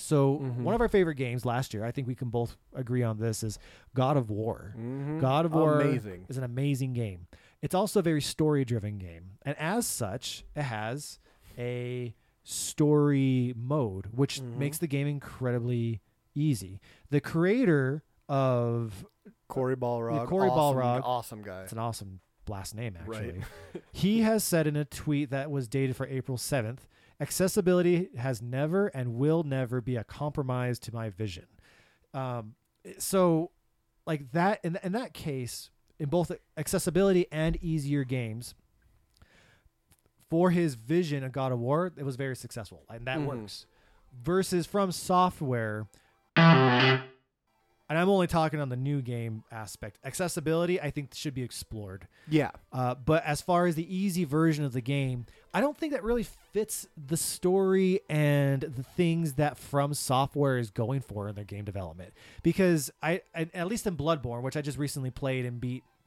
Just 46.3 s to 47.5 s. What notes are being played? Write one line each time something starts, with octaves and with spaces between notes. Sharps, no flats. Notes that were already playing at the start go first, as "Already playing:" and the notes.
E3
C3
B2
C3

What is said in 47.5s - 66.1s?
and I'm only talking on the new game aspect. Accessibility, I think, should be explored. Yeah. Uh, but as far as the easy version of the game, I don't think that really fits the story and the things that From Software is going for in their game development. Because I, I at least in Bloodborne, which I just recently played and beat,